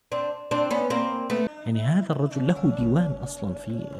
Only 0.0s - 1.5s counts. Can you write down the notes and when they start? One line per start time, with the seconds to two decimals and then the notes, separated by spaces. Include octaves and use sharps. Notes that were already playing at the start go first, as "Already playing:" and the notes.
0.12 C4 D4
0.51 C4 D4
0.71 B3 C#4
0.90 A#3 C4
1.30 A3 B3